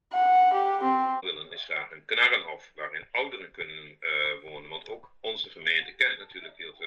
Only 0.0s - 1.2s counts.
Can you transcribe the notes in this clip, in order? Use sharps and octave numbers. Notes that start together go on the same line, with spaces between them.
F#5
G4
C4